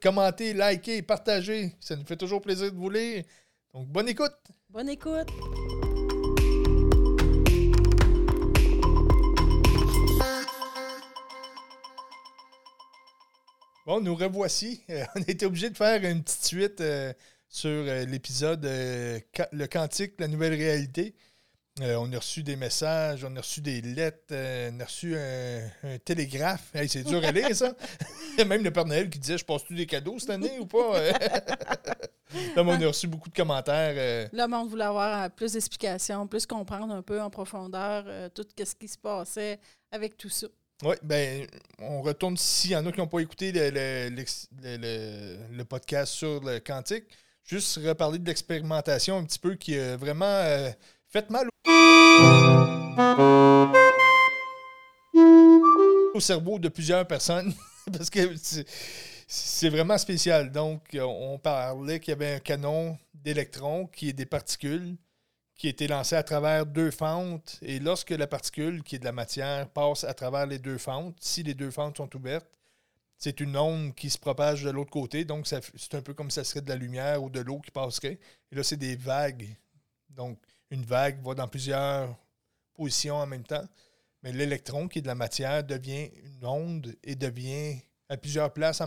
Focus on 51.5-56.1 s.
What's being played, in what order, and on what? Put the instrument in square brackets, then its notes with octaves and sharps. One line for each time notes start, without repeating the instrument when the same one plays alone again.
[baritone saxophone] E4 [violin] D6 D#6
[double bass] C3 E3
[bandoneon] B3
C#3
C5
C6
[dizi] E4
D6
G4